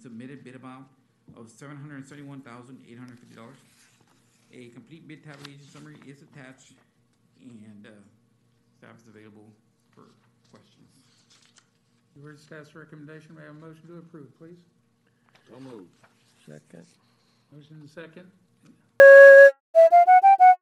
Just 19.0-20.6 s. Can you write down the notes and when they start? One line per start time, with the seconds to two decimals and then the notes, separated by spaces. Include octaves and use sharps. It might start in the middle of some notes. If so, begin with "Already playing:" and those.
Already playing: C#5
19.75 E5
19.92 F5
20.07 F#5
20.23 G5
20.39 F#5